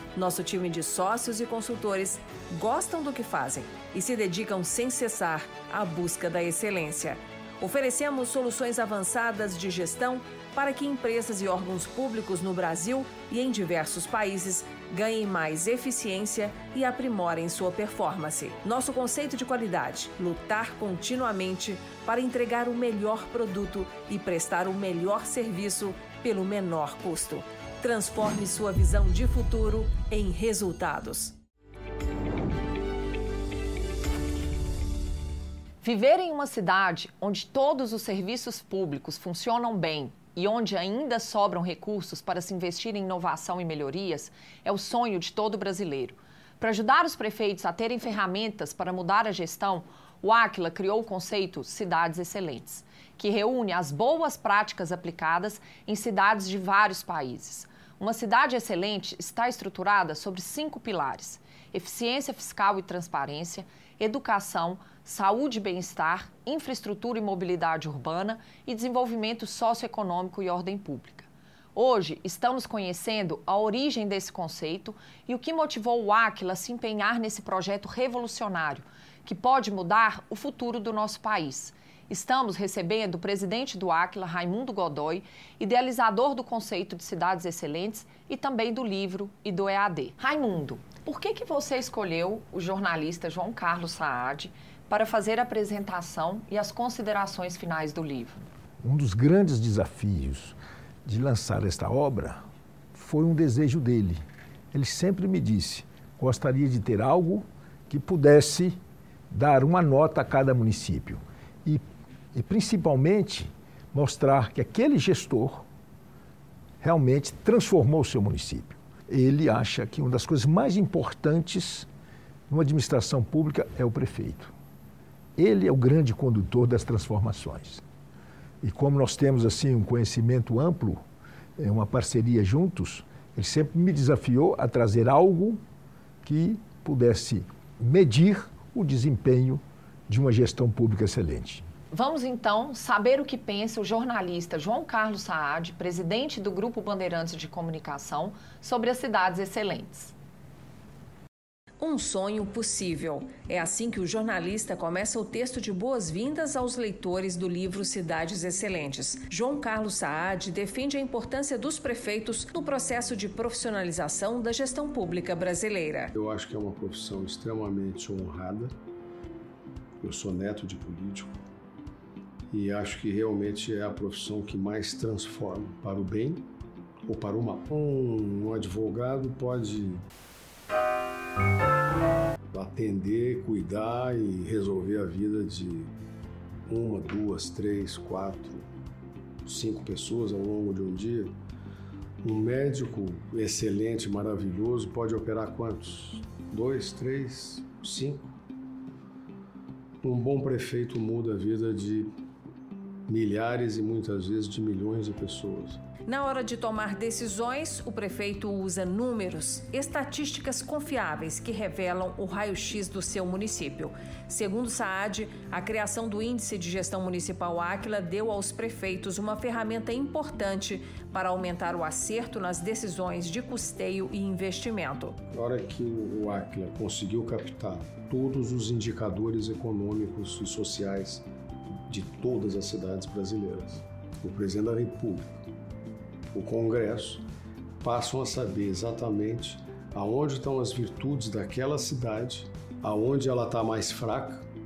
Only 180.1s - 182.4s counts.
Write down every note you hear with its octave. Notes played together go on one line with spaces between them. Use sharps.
C4 F4 G4 D#5 F#5
G2 D#6 C#7
D3 F4 C5 A5 E6 A6
A1 A2
C#4 F#4 E5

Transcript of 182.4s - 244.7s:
atender, cuidar e resolver a vida de uma, duas, três, quatro, cinco pessoas ao longo de um dia. Um médico excelente, maravilhoso, pode operar quantos? Dois, três, cinco? Um bom prefeito muda a vida de milhares e muitas vezes de milhões de pessoas. Na hora de tomar decisões, o prefeito usa números, estatísticas confiáveis que revelam o raio-x do seu município. Segundo Saad, a criação do Índice de Gestão Municipal Áquila deu aos prefeitos uma ferramenta importante para aumentar o acerto nas decisões de custeio e investimento. Na hora que o Áquila conseguiu captar todos os indicadores econômicos e sociais de todas as cidades brasileiras, o presidente da República o Congresso, passam a saber exatamente aonde estão as virtudes daquela cidade, aonde ela está mais fraca,